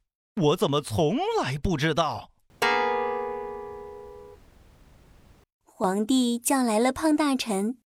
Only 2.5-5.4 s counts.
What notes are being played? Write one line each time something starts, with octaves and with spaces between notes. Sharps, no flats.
A#3 B3 G#4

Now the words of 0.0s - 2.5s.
我怎么从来不知道？”